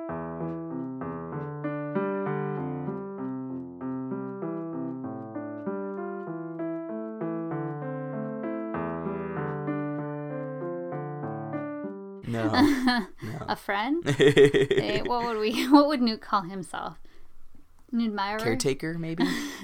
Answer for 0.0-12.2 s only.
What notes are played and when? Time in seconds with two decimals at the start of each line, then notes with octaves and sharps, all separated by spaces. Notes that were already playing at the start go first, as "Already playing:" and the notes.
Already playing: E4
0.09 E2
0.40 E3
0.70 C3
1.01 E2
1.32 D3
1.64 D4
1.95 G3
2.26 D3
2.57 F2
2.87 G3
3.18 C3
3.50 F2
3.81 C3
4.11 G3
4.42 E3
4.73 C3
5.04 A2
5.35 D4
5.66 G3
5.97 F4
6.27 E3
6.59 E4
6.89 A3
7.21 E3
7.51 D3
7.82 C4
8.13 A3
8.43 E4
8.74 E2
9.05 G3
9.36 D3
9.67 D4
9.98 D3
10.30 C4
10.61 F3
10.92 D3
11.23 A2
11.53 D4
11.83 G3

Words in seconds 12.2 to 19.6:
No. a friend? Eh, what would we what would newt call himself? Newt admirer? Caretaker maybe?